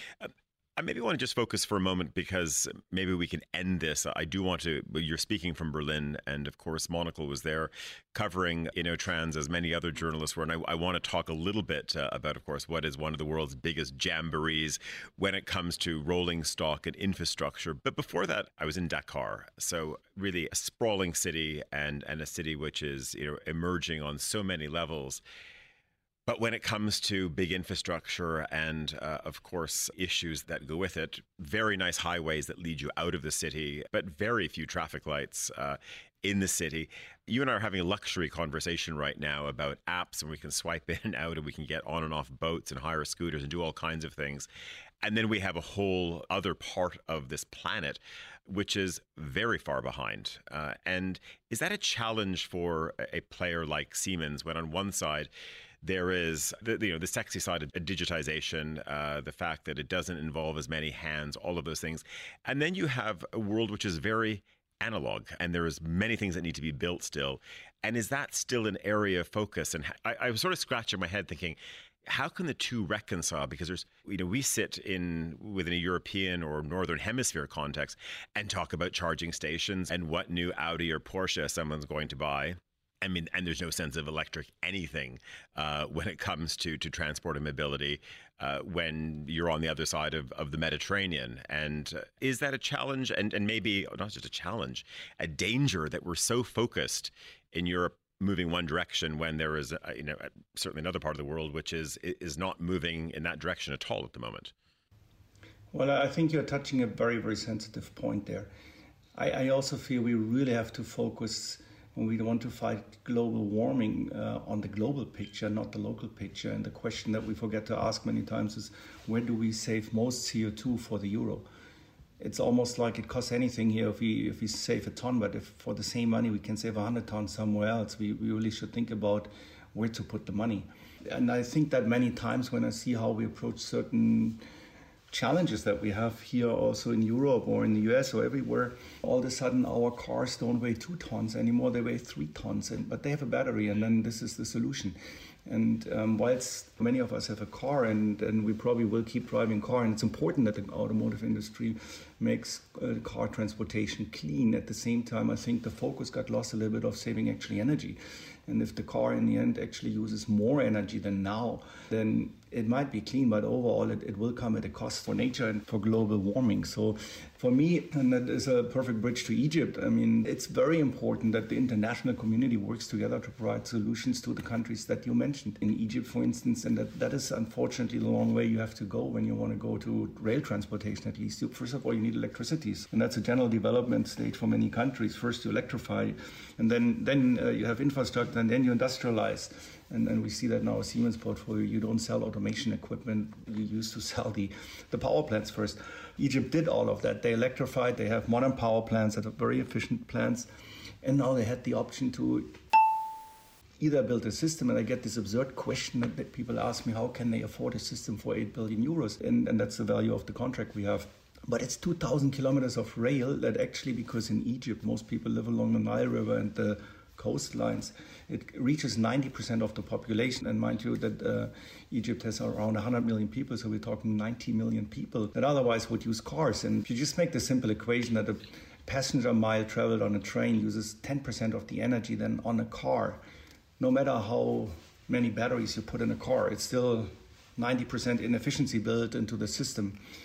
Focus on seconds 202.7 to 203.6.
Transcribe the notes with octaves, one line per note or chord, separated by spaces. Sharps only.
A5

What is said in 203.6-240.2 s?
either build a system, and I get this absurd question that, that people ask me, how can they afford a system for 8 billion euros? And, and that's the value of the contract we have. But it's 2,000 kilometers of rail that actually, because in Egypt, most people live along the Nile River and the coastlines, it reaches 90% of the population. And mind you, that uh, Egypt has around 100 million people, so we're talking 90 million people that otherwise would use cars. And if you just make the simple equation that a passenger mile traveled on a train uses 10% of the energy than on a car, no matter how many batteries you put in a car, it's still 90% inefficiency built into the system.